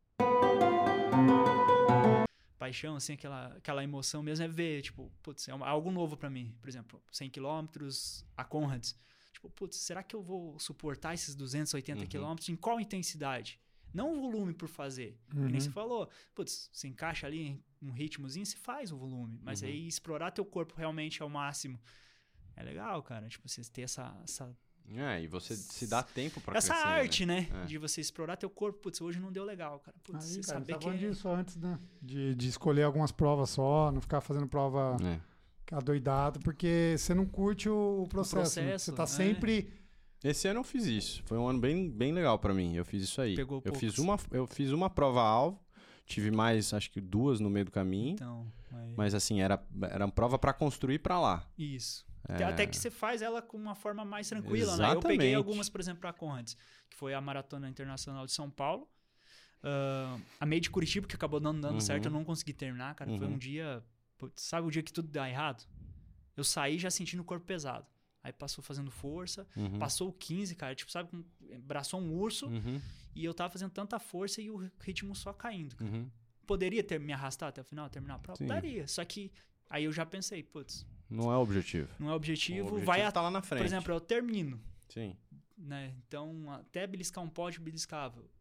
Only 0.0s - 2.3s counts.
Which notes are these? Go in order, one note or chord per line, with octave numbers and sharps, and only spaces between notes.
B3
G4
F4
G4
C3
B3
B4
B4
B2
A3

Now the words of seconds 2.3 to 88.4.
paixão, assim, aquela, aquela emoção mesmo é ver, tipo, putz, é algo novo pra mim. Por exemplo, 100 quilômetros, a Conrads. Tipo, putz, será que eu vou suportar esses 280 Uhum. quilômetros? Em qual intensidade? Não o volume por fazer. Que Uhum. nem você falou. Putz, você encaixa ali em um ritmozinho, você faz o volume. Mas Uhum. aí explorar teu corpo realmente ao máximo. É legal, cara. Tipo, você ter essa, essa, É, e você se dá tempo pra essa crescer, arte, né? É. De você explorar teu corpo. Putz, hoje não deu legal, cara. Putz, Aí, você cara, saber tá que falando é... disso antes, né? De, de escolher algumas provas só, não ficar fazendo prova É. adoidado, porque você não curte o, o processo. né? processo, Você tá é. sempre. Esse ano eu fiz isso. Foi um ano bem, bem legal pra mim. Eu fiz isso aí. Pegou eu poucos. fiz uma eu fiz uma prova alvo, tive mais, acho que duas no meio do caminho, Então, aí- mas assim, era era uma prova pra construir pra lá. Isso. É. Até- que você faz ela com uma forma mais tranquila, né? Eu peguei Exatamente. algumas, por exemplo, para Conrads, que foi a Maratona Internacional de São Paulo. Ah, a meia de Curitiba, que acabou não dando Uhum. certo, eu não consegui terminar, cara. Foi Uhum. um dia. sabe o dia que tudo dá errado? Eu saí já sentindo o corpo pesado. Aí passou fazendo força, Uhum. passou o 15, cara. Tipo, sabe, com, braçou um urso Uhum. e eu tava fazendo tanta força e o ritmo só caindo. cara. Uhum. Poderia ter me arrastar até o final, terminar a prova? Sim. Daria. Só que aí eu já pensei, putz, Não é o objetivo. não é O objetivo, objetivo vai a tá lá na frente. por exemplo, eu termino, Sim. né? Então, até beliscar um pódio, beliscava.